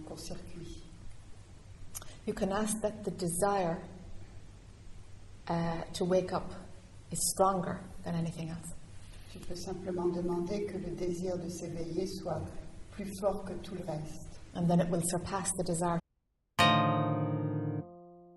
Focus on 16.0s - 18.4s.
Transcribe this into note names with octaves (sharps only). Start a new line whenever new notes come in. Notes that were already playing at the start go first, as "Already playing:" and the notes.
A2 D3 D#3 F3 D#5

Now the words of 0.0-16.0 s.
court-circuit. You can ask that the desire uh, to wake up is stronger than anything else. Tu peux simplement demander que le désir de s'éveiller soit plus fort que tout le reste, And then it will surpass the desire